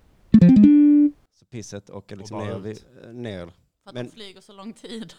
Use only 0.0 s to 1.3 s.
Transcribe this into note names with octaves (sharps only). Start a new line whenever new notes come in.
A3
F3
C4
G#3
D4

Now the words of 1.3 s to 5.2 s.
Så pisset åker liksom ner, vid, eh, ner. För att Men- de flyger så lång tid.